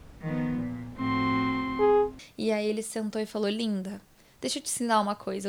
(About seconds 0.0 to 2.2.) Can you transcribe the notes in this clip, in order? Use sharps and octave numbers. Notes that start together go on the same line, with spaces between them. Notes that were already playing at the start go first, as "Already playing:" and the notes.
D#3 F3 B3
A#2
A2 F3 C4 F#4 C6
G#4